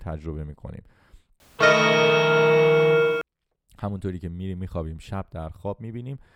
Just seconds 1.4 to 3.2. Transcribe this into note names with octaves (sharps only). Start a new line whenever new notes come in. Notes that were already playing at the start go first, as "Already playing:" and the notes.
D#3 A3 E4 A#4 D#5 C#6 F6 C#7